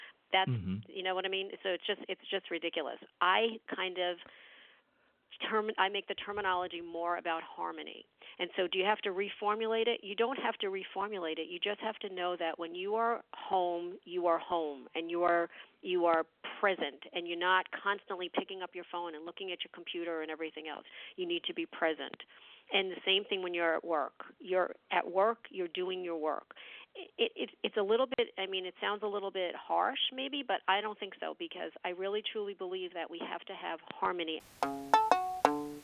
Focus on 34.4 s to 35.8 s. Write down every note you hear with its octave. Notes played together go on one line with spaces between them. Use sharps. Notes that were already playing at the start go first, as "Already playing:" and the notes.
C#3
A4
F#4
D3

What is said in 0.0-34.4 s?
That's Mhm. you know what i mean? So it's just it's just ridiculous. I kind of term I make the terminology more about harmony. And so do you have to reformulate it? You don't have to reformulate it. You just have to know that when you are home, you are home and you are you are present and you're not constantly picking up your phone and looking at your computer and everything else. You need to be present. And the same thing when you're at work. You're at work, you're doing your work. It, it, it's a little bit, I mean, it sounds a little bit harsh maybe, but I don't think so because I really truly believe that we have to have harmony.